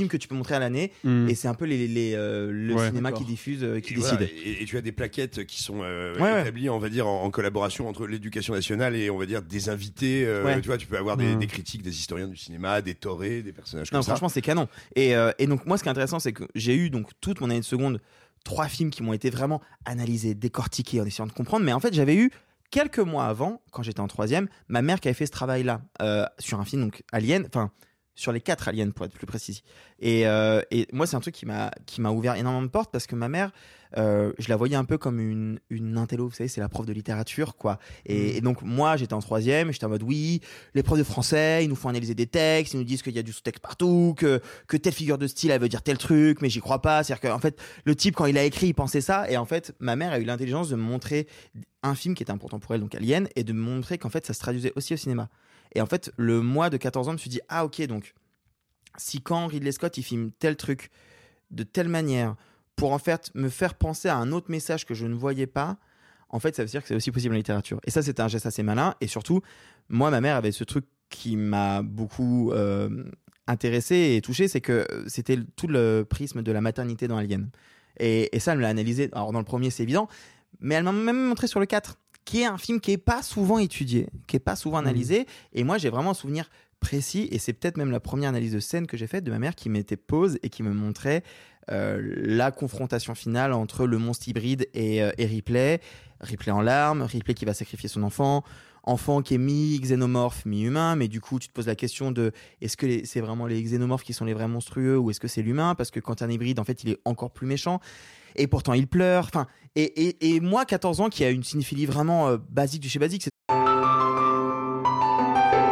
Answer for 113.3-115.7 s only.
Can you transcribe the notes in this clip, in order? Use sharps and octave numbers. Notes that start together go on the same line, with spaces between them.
C3 A5
E6
C3 D6
C6
C3 D6
C3
C3 B5
A5
B3 A5
G5
C3 A4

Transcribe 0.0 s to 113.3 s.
films que tu peux montrer à l'année Hmm. et c'est un peu les, les, euh, le Ouais, cinéma d'accord. qui diffuse, euh, qui Et, décide. voilà, et, et tu as des plaquettes qui sont euh, Ouais, ouais. établies, on va dire, en, en collaboration entre l'éducation nationale et on va dire des invités. euh, Ouais. Tu vois, tu peux avoir des, Mhm. des critiques, des historiens du cinéma, des torés, des personnages Non, ça. franchement, c'est canon. Et, euh, et donc, moi, ce qui est intéressant, c'est que j'ai eu donc toute mon année de seconde trois films qui m'ont été vraiment analysés, décortiqués en essayant de comprendre. Mais en fait, j'avais eu quelques mois avant, quand j'étais en troisième, ma mère qui avait fait ce travail-là euh, sur un film donc Alien, enfin sur les quatre aliens pour être plus précis. Et, euh, et moi, c'est un truc qui m'a qui m'a ouvert énormément de portes parce que ma mère, euh, je la voyais un peu comme une une intello, vous savez, c'est la prof de littérature, quoi. Et, et donc moi, j'étais en troisième, j'étais en mode oui, les profs de français, ils nous font analyser des textes, ils nous disent qu'il y a du sous-texte partout, que que telle figure de style, elle veut dire tel truc, mais j'y crois pas. C'est-à-dire qu'en fait, le type quand il a écrit, il pensait ça, et en fait, ma mère a eu l'intelligence de me montrer un film qui était important pour elle, donc Alien, et de me montrer qu'en fait, ça se traduisait aussi au cinéma. Et en fait, le mois de 14 ans, je me suis dit, ah ok, donc si quand Ridley Scott il filme tel truc de telle manière pour en fait me faire penser à un autre message que je ne voyais pas, en fait ça veut dire que c'est aussi possible en littérature. Et ça c'était un geste assez malin. Et surtout, moi ma mère avait ce truc qui m'a beaucoup euh, intéressé et touché, c'est que c'était tout le prisme de la maternité dans Alien. Et, et ça, elle me l'a analysé. Alors, dans le premier, c'est évident. Mais elle m'a même montré sur le 4, qui est un film qui est pas souvent étudié, qui est pas souvent analysé. Et moi, j'ai vraiment un souvenir précis. Et c'est peut-être même la première analyse de scène que j'ai faite de ma mère qui m'était pause et qui me montrait euh, la confrontation finale entre le monstre hybride et, euh, et Ripley. Ripley en larmes, Ripley qui va sacrifier son enfant, enfant qui est mi-xénomorphe, mi-humain, mais du coup, tu te poses la question de est-ce que c'est vraiment les xénomorphes qui sont les vrais monstrueux ou est-ce que c'est l'humain? Parce que quand un hybride, en fait, il est encore plus méchant. Et pourtant, il pleure. Enfin, et, moi, 14 ans, qui a une cinéphilie vraiment euh, basique du chez basique, c'est